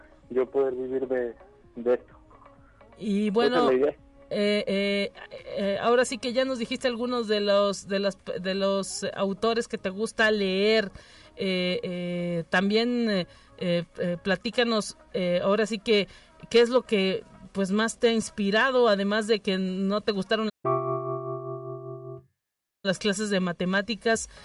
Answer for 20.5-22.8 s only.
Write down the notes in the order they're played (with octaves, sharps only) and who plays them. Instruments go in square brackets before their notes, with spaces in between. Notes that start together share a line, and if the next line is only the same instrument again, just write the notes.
[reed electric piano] C3 F4 G4 E5 C#6 D6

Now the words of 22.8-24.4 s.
las clases de matemáticas,